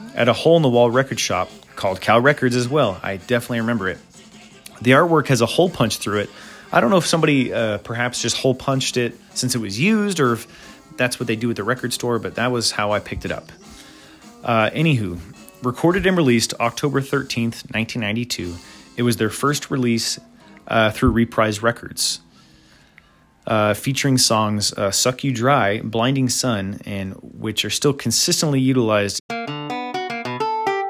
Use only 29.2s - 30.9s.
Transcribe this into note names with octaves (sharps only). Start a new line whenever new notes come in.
A#3
D3
B3
F#4
A#3
B2
A4
G4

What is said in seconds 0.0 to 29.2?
at a hole in the wall record shop called Cow Records as well. I definitely remember it. The artwork has a hole punch through it. I don't know if somebody uh, perhaps just hole punched it since it was used or if that's what they do at the record store, but that was how I picked it up. Uh, anywho, recorded and released October 13th, 1992, It was their first release uh, through Reprise Records, uh, featuring songs uh, Suck You Dry, Blinding Sun, and which are still consistently utilized